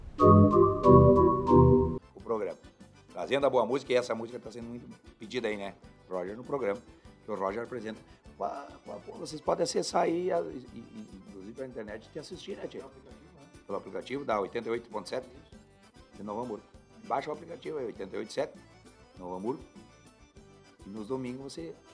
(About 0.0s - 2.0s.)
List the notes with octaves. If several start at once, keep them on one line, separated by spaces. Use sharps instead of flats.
G2 E3 G#3 F#4 G#4
F4 G4
E2 C3 E3 G3 E4 F#4
E4 F#4
E2 C3 E3 D#4 F4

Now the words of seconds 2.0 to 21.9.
o programa. Trazendo a boa música, e essa música está sendo muito pedida aí, né? Roger no programa, que o Roger apresenta. vocês podem acessar aí, inclusive pela internet, e assistir, né, Tia? Pelo aplicativo da 88.7 de Novo Hamburgo. Baixa o aplicativo aí, 88.7, Novo Hamburgo. E nos domingos você